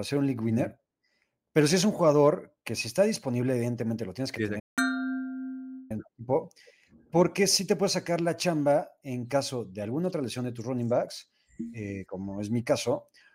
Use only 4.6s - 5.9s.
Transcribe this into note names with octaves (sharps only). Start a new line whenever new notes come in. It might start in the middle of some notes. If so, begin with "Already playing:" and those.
C4 F6 G6